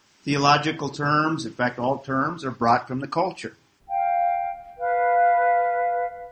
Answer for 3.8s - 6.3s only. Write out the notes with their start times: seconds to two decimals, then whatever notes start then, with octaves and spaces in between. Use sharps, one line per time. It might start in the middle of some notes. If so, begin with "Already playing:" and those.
3.89 F5 G5
4.78 B4 F5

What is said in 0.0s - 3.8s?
Theological terms, in fact all terms are brought from the culture.